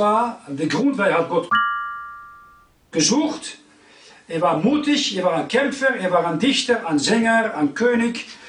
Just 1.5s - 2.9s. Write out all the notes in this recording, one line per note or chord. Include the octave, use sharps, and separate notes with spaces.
D6 F6 G#6 A#6 F#7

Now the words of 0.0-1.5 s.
war. Der Grund war, er hat Gott